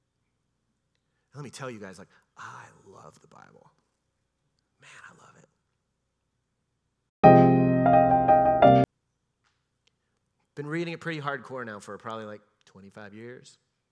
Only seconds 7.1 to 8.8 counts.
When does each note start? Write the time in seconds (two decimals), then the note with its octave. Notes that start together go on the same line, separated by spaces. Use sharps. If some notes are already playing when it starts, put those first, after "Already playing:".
7.23 C3 F3 G#3 C4 D#5 G5
7.86 F5
7.93 D#5 G5
8.10 D#5 G5
8.28 D#5 G5
8.45 D#5 G5
8.62 C3 G3 A#3 D5 F5